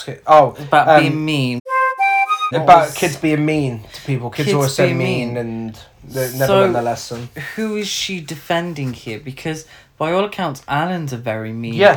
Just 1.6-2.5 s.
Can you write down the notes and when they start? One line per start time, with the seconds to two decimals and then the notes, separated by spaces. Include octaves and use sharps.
1.68 C5
1.98 G5
2.27 D#6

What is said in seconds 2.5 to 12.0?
What about was- kids being mean to people. Kids, Kids always say mean, mean. and they never So- learn their lesson. Who is she defending here? Because by all accounts, Alan's a very mean Yeah.